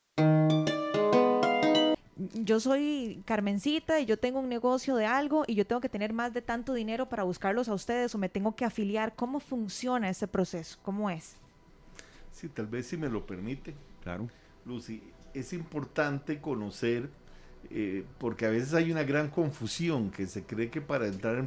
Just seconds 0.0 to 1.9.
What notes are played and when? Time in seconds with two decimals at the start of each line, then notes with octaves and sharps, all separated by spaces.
0.18 D#3
0.50 D6
0.67 D5
0.94 G#3
1.13 B3
1.43 F5
1.63 D#4
1.75 B5